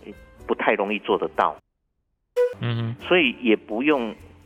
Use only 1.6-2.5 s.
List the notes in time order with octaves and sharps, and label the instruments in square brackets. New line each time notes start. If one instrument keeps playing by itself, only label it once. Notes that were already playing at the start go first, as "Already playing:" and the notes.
[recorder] B4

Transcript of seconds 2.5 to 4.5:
嗯嗯，所以也不用